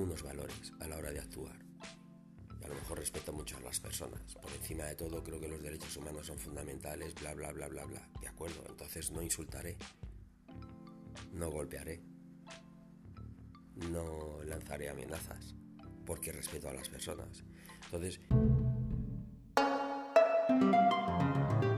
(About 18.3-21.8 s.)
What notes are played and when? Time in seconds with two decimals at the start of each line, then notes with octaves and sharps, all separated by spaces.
18.31 B2 A3
18.43 D2
18.59 D#1
18.90 G3 C#4
19.57 C#4
20.16 E5
20.49 C4
20.61 G3
20.73 F5
20.91 C6
21.08 F2
21.20 C#3
21.35 C#2
21.50 A2
21.62 G4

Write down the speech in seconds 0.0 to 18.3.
unos valores a la hora de actuar. Y a lo mejor respeto mucho a las personas. Por encima de todo creo que los derechos humanos son fundamentales, bla, bla, bla, bla, bla. De acuerdo, entonces no insultaré, no golpearé, no lanzaré amenazas porque respeto a las personas. Entonces,